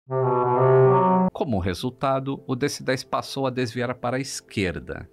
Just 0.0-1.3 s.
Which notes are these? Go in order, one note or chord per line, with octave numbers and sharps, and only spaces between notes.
C3
B2
B2
C3
F#3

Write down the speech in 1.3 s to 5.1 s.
Como resultado, o DC-10 passou a desviar para a esquerda.